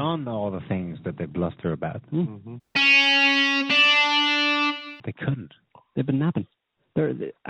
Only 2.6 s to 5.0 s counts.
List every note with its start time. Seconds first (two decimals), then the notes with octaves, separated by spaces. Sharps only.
2.76 C#4
3.71 D4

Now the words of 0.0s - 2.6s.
done all the things that they bluster about, Hmm.